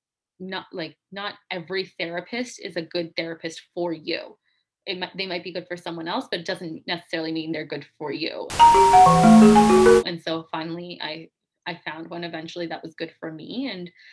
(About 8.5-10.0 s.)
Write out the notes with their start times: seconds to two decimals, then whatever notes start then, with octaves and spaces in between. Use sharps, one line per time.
8.60 A#5
8.74 G4
8.93 F#5
9.06 E3
9.23 A3
9.42 G#4
9.55 G#5
9.69 F#4
9.86 A#4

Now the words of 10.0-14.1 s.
And so finally i i found one eventually that was good for me and